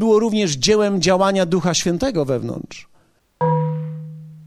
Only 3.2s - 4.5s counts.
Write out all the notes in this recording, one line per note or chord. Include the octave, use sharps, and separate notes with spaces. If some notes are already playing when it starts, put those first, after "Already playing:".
D#3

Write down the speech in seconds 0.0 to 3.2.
było również dziełem działania Ducha Świętego wewnątrz.